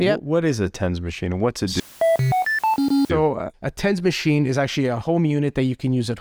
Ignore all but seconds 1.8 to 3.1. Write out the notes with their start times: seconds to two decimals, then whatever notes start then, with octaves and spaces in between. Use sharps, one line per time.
2.01 E5
2.19 C3
2.32 F#5
2.46 A6
2.64 A5
2.78 C#4
2.91 C#4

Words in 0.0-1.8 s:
Yeah. What, what is a TENS machine and what's it do?